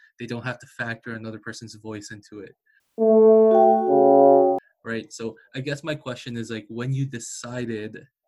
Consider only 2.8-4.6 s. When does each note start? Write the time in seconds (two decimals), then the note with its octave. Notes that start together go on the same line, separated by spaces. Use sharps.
3.00 A3
3.51 F#4 G5
3.89 C#3